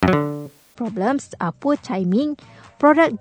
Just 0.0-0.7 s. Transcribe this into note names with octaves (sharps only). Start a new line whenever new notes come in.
F#2
F#3
D3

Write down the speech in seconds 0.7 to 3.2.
problems are poor timing, product